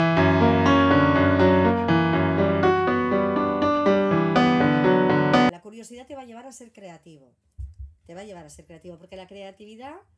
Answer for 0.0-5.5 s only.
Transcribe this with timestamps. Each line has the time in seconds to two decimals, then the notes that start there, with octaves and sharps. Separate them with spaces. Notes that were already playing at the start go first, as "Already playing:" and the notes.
Already playing: E3 E4
0.17 F#2
0.41 A#3
0.66 C#4
0.91 D3
1.15 F#2
1.39 F#3
1.65 A#3
1.88 E3
2.13 F#2
2.38 G3
2.63 F#4
2.87 B3
3.11 G3
3.36 D4
3.62 D4
3.86 G3
4.11 E3
4.36 B3
4.60 D3
4.84 F#3
5.09 D3
5.33 B3